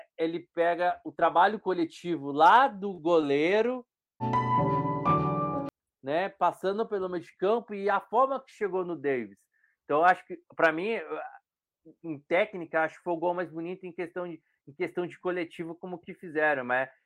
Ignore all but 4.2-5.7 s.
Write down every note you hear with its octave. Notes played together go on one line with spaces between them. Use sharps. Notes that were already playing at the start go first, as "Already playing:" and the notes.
Already playing: B2 A3 C#4 A5
B5
E2 D3 G3 C#4
E2 D3 F#3 D6
C#4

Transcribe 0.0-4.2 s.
ele pega o trabalho coletivo lá do goleiro,